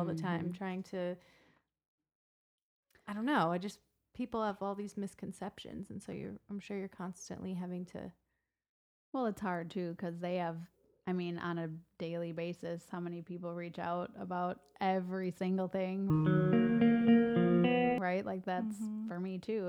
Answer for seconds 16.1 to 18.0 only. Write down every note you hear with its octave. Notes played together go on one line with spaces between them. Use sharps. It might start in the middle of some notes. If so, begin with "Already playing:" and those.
Already playing: D#3
F#3
A#3
A#3
A#3
F3
B3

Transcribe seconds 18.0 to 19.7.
right? Like that's Mhm. for me too.